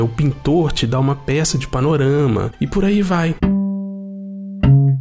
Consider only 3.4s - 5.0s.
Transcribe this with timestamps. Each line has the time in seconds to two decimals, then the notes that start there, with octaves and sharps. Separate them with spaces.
3.43 G3
4.63 C#3